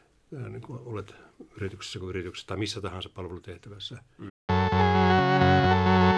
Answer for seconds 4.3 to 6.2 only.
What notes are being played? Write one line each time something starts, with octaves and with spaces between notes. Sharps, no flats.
F#2 A4
F#2
G#4
F#3
F#4
C#3
F#2 F#4
F#2
A4
F#3
A4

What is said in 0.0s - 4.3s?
niin kuin olet yrityksessä kuin yrityksessä tai missä tahansa palvelutehtävässä, mm.